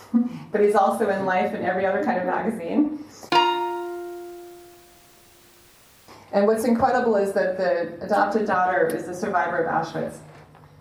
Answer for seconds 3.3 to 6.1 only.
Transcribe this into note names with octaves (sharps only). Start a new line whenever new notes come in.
F4 A#5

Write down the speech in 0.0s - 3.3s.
but he's also in Life and every other kind of magazine.